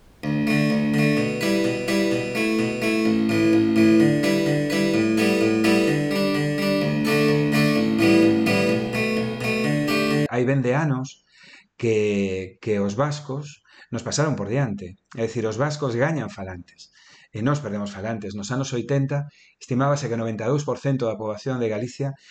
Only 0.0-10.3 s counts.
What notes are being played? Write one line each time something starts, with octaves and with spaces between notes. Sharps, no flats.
D2
D3 A3
D2
D3 A3
B2
G3 E4 B4
B2
G3 E4 B4
B2
A3 E4
B2
A3 E4
A1
A2 E3
A1
A2 E3
D3
G3 E4 B4
D3
G3 E4 B4
A2
G3 B3 E4 A4
A2
G3 B3 E4 A4
D3
G3 D4
D3
G3 D4
D2
D3 A3 D4 A4
D2
D3 A3 D4 A4
A1
A2 E3 G3 B3
A1
A2 E3 G3 B3
B1
B2 A3
B1
B2 A3
D3
A3 D4 G4
D3